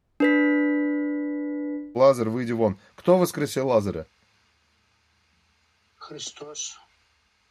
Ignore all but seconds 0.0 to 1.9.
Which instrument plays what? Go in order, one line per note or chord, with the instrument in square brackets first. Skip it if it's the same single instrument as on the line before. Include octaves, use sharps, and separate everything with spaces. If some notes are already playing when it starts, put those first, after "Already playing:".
[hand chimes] D4 B4 B6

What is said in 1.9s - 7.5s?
Лазарь, выйди вон. Кто воскресил Лазаря? Христос,